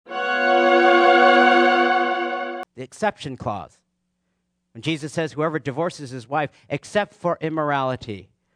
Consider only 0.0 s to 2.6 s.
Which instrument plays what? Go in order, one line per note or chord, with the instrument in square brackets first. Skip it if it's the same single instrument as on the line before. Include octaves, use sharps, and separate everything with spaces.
[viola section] B3 F4 C#5 F#5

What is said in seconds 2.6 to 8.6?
The exception clause. When Jesus says, whoever divorces his wife except for immorality,